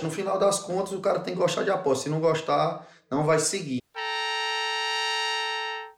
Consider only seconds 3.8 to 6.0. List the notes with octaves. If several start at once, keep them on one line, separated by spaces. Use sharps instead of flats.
A4 G5 A#5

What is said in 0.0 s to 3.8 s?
No final das contas, o cara tem que gostar de aposta. Se não gostar, não vai seguir.